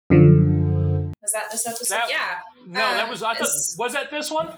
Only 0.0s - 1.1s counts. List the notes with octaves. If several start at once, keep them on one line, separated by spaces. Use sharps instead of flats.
F#2 D3 F3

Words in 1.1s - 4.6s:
Was that this episode? That- yeah. no, that Um, was I thought it's- was that this one?